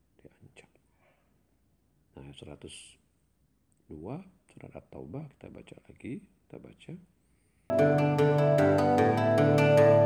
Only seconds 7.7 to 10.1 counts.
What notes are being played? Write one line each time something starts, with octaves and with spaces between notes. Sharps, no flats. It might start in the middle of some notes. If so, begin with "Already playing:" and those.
Already playing: G2 B2 D4 E4
D3
D4
D3
E4
G2
B3
A2
E4
D3
D4
A2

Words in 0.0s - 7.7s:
diancam nah 102 surat At-Taubah kita baca lagi kita baca